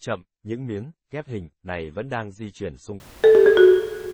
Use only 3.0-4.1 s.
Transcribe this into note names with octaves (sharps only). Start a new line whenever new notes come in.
A4
G4
G#4
F#4